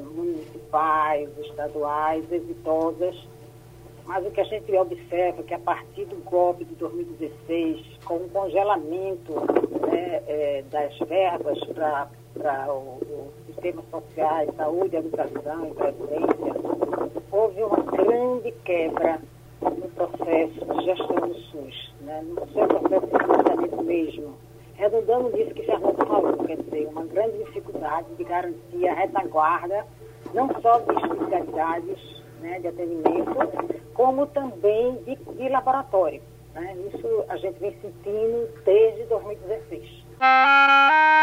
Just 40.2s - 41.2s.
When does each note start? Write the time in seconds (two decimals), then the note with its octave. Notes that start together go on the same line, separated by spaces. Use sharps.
40.22 C4
40.45 C#4
40.68 C#4
40.89 D#4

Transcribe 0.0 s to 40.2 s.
Municipais, estaduais, exitosas, mas o que a gente observa é que a partir do golpe de 2016, com o congelamento né, é, das verbas para os sistemas sociais, saúde, educação e previdência, houve uma grande quebra no processo de gestão do SUS, né, no seu processo de financiamento mesmo. Redundando nisso que Fernando falou, quer dizer, uma grande dificuldade de garantir a retaguarda, não só de especialidades né, de atendimento, como também de, de laboratório. Né? Isso a gente vem sentindo desde 2016,